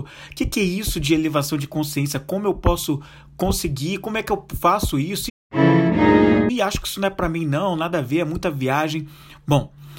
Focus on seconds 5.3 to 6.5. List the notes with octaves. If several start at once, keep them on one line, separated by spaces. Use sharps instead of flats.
C#3 E3 F3 E4 A4
D2 G2 A#2 D#4 G#4